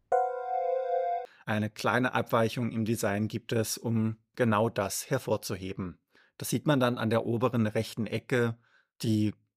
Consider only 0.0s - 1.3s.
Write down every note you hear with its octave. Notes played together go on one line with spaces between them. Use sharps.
B4 C5 F5 F#5